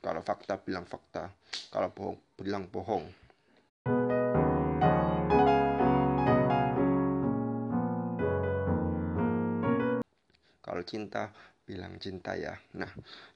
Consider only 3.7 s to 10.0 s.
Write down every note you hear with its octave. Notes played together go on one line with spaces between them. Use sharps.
B2 G#3 B3 B4
B4 D#5
D#2 C#3 F#3 B3
D#2 C#3 F3 G#3 C#4 D#5 F#5
C#2 C#3 G#3 B3 G#5
F#5
F5 G#5
C#2 C#3 F#3 B3
G#5
C#2 B2 F#3 B3 D#5 F#5
F5 G#5
C#2 C#3 F#3 C#4
A#2 G#3 C#4
A#2 F3 B3
F#2 C#3 G#3 C#4 B4
B4
F2 D#3 A#3
G#2 F3 A#3
B2 A#3 C#4 A#4 C#5
B4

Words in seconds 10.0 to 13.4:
Kalau cinta, bilang cinta ya. Nah,